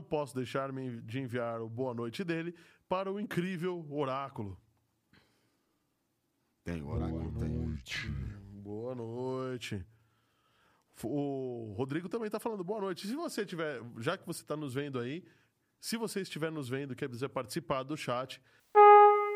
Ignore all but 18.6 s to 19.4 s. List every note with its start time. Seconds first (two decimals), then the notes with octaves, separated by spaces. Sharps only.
18.76 G#4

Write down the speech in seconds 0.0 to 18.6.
posso deixar de enviar o boa noite dele para o incrível Oráculo. Tem oráculo, Boa tem. noite. Boa noite. O Rodrigo também está falando boa noite. Se você tiver, já que você está nos vendo aí, se você estiver nos vendo e quer quiser participar do chat,